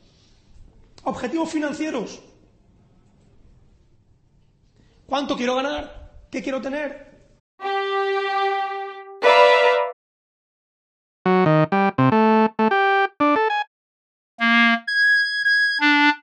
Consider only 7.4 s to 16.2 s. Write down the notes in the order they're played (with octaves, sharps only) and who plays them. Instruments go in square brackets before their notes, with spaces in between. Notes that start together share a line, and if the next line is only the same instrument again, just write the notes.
[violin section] G4
B4 D5 E5 F5 A#5 B5
[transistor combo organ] F#3
D#3
G3
C3
A3
A3
G4
D4
A4
G#5
[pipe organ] A#3
G#6
G#6
D4